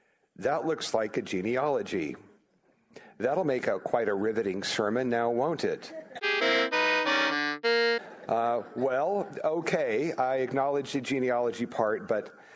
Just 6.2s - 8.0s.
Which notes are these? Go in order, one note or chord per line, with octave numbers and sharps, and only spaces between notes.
G4 G#4
A#3 C4 E4
D#4 B4
D#3 C#4 D5
D3
A#3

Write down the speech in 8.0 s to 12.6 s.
Uh, well, okay, I acknowledge the genealogy part, but